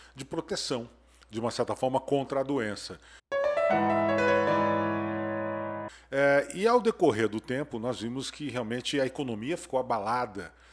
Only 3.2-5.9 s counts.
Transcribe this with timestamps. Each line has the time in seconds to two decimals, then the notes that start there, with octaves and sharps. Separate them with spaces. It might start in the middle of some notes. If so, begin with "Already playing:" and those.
3.32 C#5
3.44 D5
3.57 E5
3.70 G#2 E3 F#5
3.90 E5
4.09 C#5
4.18 B4
4.28 C#5
4.47 G#2 E3 D5